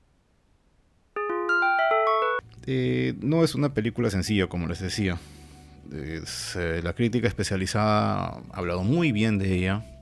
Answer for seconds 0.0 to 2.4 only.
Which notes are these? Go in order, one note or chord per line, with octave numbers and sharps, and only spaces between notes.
G#4
F4
F6
G5
E5
A4
C#6
B4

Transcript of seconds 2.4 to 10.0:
Eh, no es una película sencilla, como les decía. Eh, la crítica especializada ha hablado muy bien de ella,